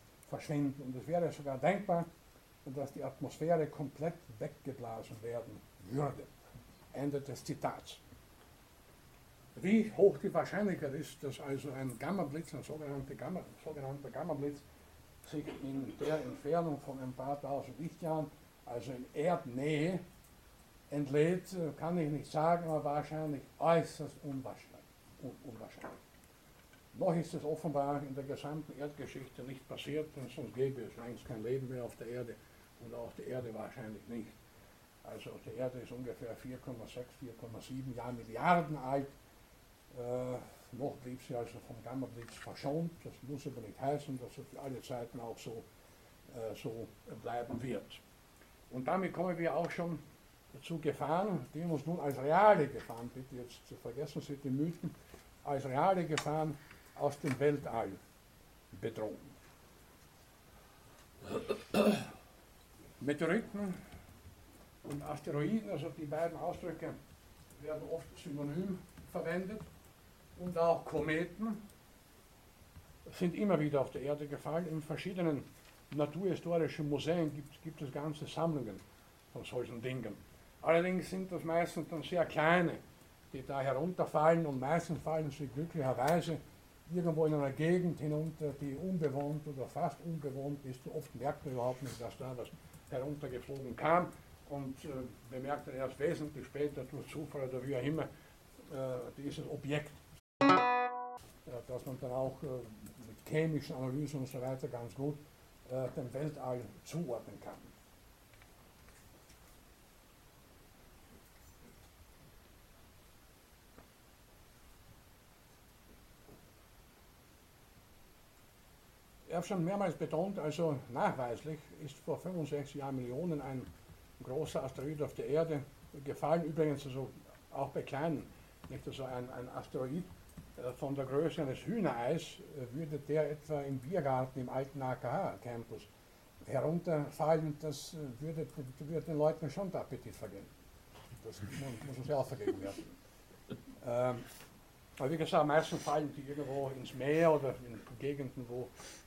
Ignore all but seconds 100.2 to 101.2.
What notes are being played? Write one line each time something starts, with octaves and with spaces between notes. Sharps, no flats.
C#4
F#3
B3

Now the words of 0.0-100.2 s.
verschwinden. Und es wäre sogar denkbar, dass die Atmosphäre komplett weggeblasen werden würde. Ende des Zitats. Wie hoch die Wahrscheinlichkeit ist, dass also ein Gammablitz, ein sogenannter, Gamma, sogenannter Gammablitz, sich in der Entfernung von ein paar tausend Lichtjahren, also in Erdnähe, entlädt, kann ich nicht sagen, aber wahrscheinlich äußerst unwahrscheinlich. unwahrscheinlich. Noch ist es offenbar in der gesamten Erdgeschichte nicht passiert, denn sonst gäbe es längst kein Leben mehr auf der Erde und auch die Erde wahrscheinlich nicht. Also die Erde ist ungefähr 4,6, 4,7 Jahre Milliarden alt. Äh, noch blieb sie also vom Gammablitz verschont. Das muss aber nicht heißen, dass es für alle Zeiten auch so, äh, so bleiben wird. Und damit kommen wir auch schon zu Gefahren, die uns nun als reale Gefahren, bitte jetzt vergessen Sie die Mythen, als reale Gefahren aus dem Weltall bedrohen. Meteoriten und Asteroiden, also die beiden Ausdrücke werden oft synonym verwendet und auch Kometen sind immer wieder auf der Erde gefallen. In verschiedenen naturhistorischen Museen gibt, gibt es ganze Sammlungen von solchen Dingen. Allerdings sind das meistens dann sehr kleine, die da herunterfallen und meistens fallen sie glücklicherweise irgendwo in einer Gegend hinunter, die unbewohnt oder fast unbewohnt ist. Oft merkt man überhaupt nicht, dass da was heruntergeflogen kam und äh, bemerkte erst wesentlich später durch Zufall oder wie auch immer äh, dieses Objekt,